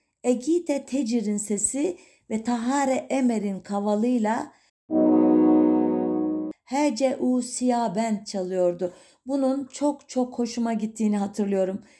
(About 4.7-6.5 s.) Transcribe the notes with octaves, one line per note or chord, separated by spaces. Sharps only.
G#2 F#3 B3 D#4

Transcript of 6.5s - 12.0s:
H.C.U. Siyah çalıyordu. Bunun çok çok hoşuma gittiğini hatırlıyorum.